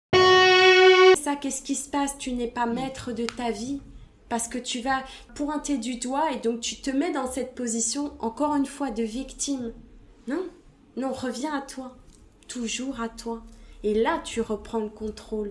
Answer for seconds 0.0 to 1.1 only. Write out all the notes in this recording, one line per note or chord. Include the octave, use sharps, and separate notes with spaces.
F#4